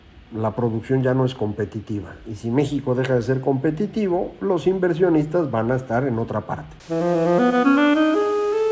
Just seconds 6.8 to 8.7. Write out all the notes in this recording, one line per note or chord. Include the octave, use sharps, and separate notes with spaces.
E3
F3
E3
F3
B3
B3
C#4
D4
D#4
G#4
A4